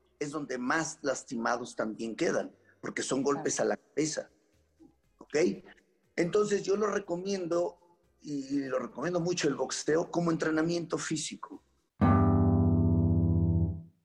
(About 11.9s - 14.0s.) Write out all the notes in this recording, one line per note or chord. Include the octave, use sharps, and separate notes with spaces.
E2 G2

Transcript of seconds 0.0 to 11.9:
es donde más lastimados también quedan, porque son golpes a la cabeza. ¿Ok? Entonces yo lo recomiendo y lo recomiendo mucho el boxeo como entrenamiento físico,